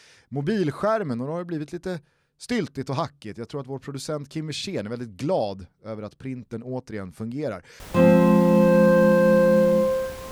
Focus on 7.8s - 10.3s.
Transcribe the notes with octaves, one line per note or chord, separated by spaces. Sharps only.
F3 G#3 C4 C5